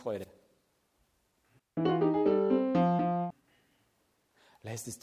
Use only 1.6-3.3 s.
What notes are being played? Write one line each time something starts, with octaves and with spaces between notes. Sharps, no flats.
E3 E4
F#4
F4
D#4 G4
G#4
G3 A4
C4
F3
F3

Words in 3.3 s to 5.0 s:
Leistest